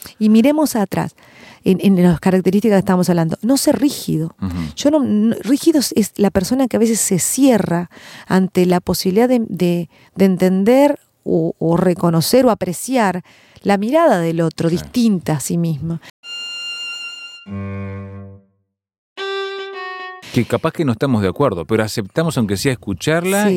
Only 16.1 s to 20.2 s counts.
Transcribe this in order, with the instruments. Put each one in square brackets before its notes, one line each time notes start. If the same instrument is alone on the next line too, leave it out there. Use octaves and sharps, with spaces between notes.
[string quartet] F6
G2
[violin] G4
F#4